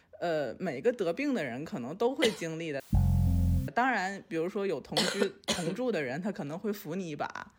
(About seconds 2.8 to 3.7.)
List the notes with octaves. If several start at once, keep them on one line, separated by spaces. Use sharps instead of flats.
F1 G3
C3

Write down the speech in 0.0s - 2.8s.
呃，每个得病的人可能都会经历的。